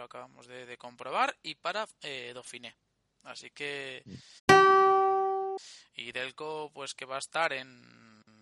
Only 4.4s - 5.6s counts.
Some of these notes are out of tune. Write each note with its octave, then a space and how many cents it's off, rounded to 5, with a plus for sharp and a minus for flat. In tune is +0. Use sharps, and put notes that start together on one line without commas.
G4 -25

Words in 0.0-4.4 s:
acabamos de, de comprobar, y para eh, Dauphiné. Así que.